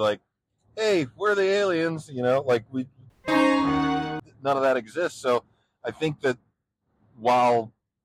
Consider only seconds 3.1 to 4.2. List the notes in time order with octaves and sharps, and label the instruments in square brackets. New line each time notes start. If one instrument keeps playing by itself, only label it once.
[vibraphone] C#4 C#6 [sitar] D#4 [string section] C5 G#5 A#5
[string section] D#2 D#3 F#5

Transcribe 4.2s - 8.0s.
none of that exists. So I think that while